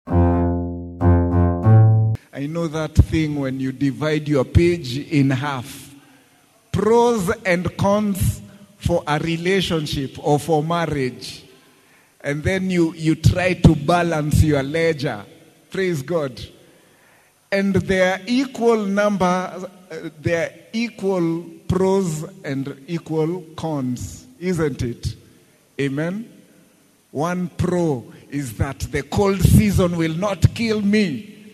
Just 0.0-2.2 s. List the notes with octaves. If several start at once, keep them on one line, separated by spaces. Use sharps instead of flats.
F2
F2
F2
A2